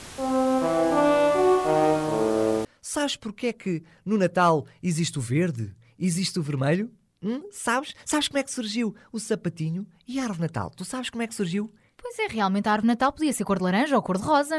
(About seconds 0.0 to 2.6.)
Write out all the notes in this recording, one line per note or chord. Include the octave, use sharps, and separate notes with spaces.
C4
E3
D4
F#4
D#3
A2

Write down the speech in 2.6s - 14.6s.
Sabes porque é que no Natal existe o verde? Existe o vermelho? Hum? Sabes? Sabes como é que surgiu o sapatinho e a árvore Natal? Tu sabes como é que surgiu? Pois é, realmente a árvore Natal podia ser cor de laranja ou cor de rosa,